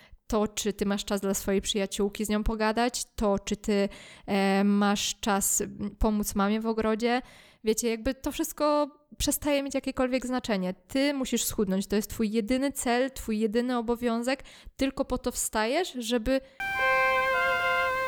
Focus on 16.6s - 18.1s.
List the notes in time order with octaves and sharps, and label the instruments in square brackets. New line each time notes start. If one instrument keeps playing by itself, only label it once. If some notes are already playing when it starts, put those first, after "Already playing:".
Already playing: [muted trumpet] G5
[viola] C5
[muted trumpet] F5
[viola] C5